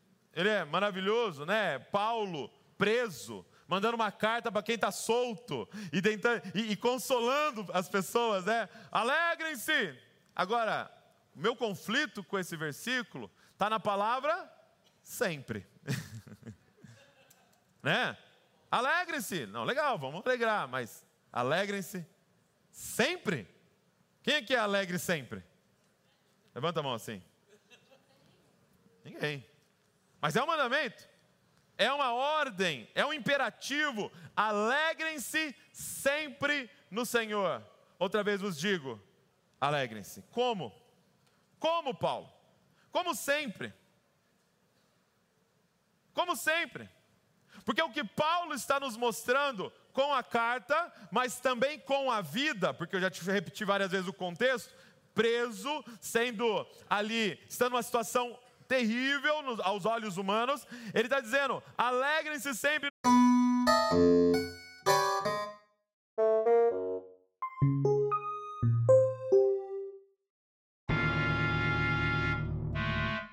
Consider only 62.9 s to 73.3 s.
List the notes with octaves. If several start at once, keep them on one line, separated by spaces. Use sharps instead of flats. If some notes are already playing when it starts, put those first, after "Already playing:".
B3 B4
D#5 E5 A5
F2
F#5
G4 B4 C#5 D5 G5 G#5
G#3
A3
A#3
F#2
C6
C#3
G#4
D#6
A#2
C5
G4
D1 D#2 E3 C#4 F4 F5
G#3 A3